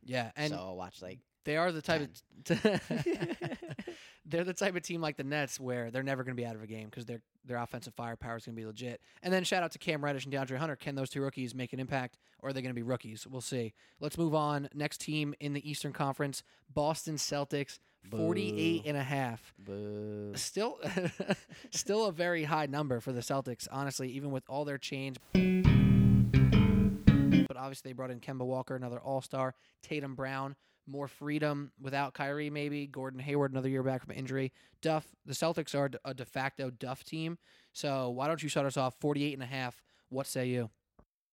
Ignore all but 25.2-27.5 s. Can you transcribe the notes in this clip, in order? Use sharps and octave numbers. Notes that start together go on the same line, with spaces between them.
F#3
D#1 D#2 C3 G3
C2 C3
D#1 G2 G#3 A3
C#3 G#3
F#3 C4 D4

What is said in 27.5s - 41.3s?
But obviously, they brought in Kemba Walker, another All Star, Tatum Brown, more freedom without Kyrie, maybe Gordon Hayward, another year back from injury. Duff, the Celtics are a de facto Duff team. So why don't you shut us off 48 and a half? What say you?